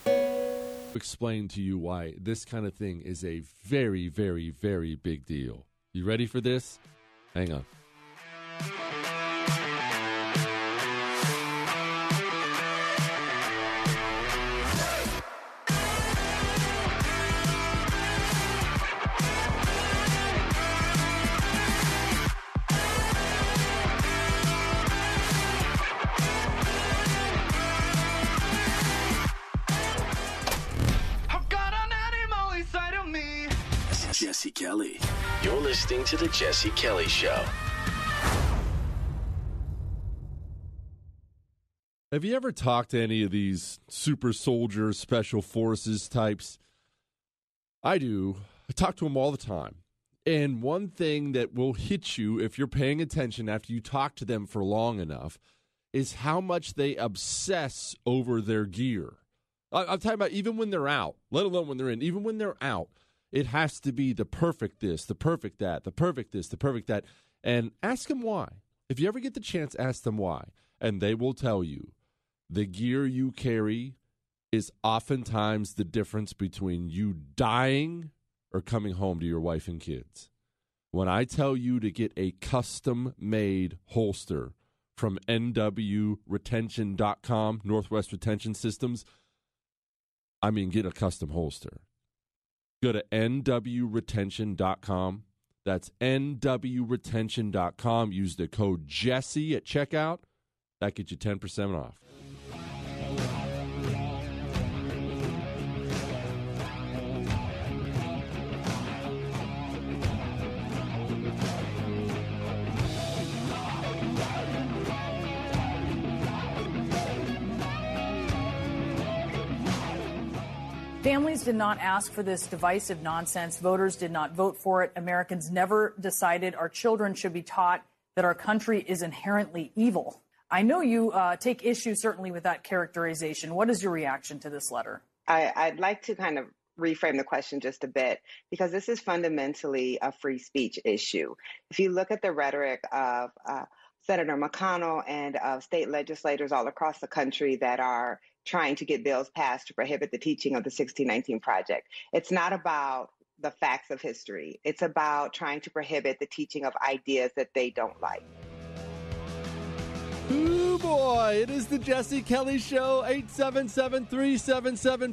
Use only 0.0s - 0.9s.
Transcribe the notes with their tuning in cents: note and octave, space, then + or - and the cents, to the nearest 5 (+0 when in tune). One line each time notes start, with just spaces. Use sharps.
B3 +0 C#5 +0